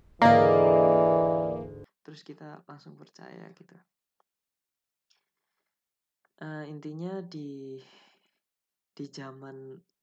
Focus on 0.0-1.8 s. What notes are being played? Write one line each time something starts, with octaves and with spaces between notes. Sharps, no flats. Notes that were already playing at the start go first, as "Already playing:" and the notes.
D2 G#2 D3 E3 A#3 D5 D#5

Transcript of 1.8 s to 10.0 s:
terus kita langsung percaya gitu. Uh, intinya di di zaman